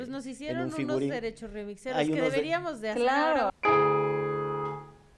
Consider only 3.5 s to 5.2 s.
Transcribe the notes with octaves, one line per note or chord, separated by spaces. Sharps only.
D2 E4 G#4 D7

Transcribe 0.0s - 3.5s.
Pues nos hicieron unos derechos remixeros que deberíamos de, hacer claro.